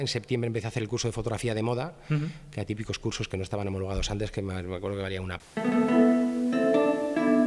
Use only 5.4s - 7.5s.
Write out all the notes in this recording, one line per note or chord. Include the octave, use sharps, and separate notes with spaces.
A3
B3
A3
B3 E4 A4 E5
C4 E4 A4 E5
D4
B3 D4 E4 A4 E5